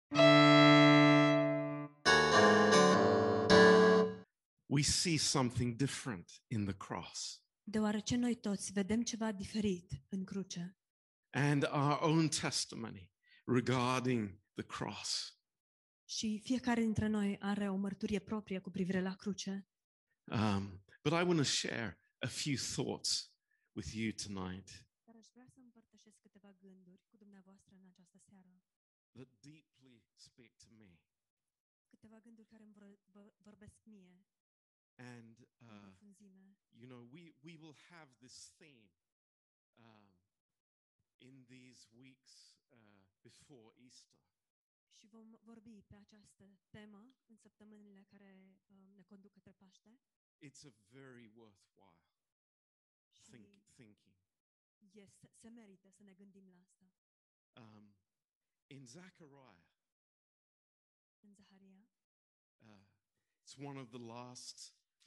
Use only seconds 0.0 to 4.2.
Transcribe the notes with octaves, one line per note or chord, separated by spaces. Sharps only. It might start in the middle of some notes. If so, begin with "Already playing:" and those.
D3 E5
D#2 F#4 A4 F#5 G#5 A#5
G#2 E3 A3 A#3 C4
D3 F#3 C4 F#4 D6 D#6
A1 G2
F#2 A2 G3 A3 D4 E4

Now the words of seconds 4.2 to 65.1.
we see something different in the cross. Deoarece noi toți vedem ceva diferit în cruce and our own testimony regarding the cross. și fiecare dintre noi are o mărturie proprie cu privire la cruce. Um, but I want to share a few thoughts with you tonight Dar aș vrea să împărtășesc câteva gânduri cu dumneavoastră în această seară. that deeply speak to me. Câteva gânduri care îmi vor, vă- vorbesc mie And, în uh, profunzime. you know, we, we will have this theme um, in these weeks uh, before Easter. Și vom vorbi pe această temă în săptămânile care um, ne conduc către Paște. It's a very worthwhile Și think, thinking. este, se merită să ne gândim la asta. Um, in Zechariah, În Zaharia, Uh, it's one of the last